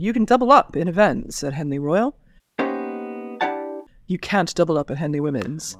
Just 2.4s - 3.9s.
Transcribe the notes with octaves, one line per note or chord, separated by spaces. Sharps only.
A#3 B3 C#4 D#4 G4 C5
D4 E4 G4 D5 F#5 A5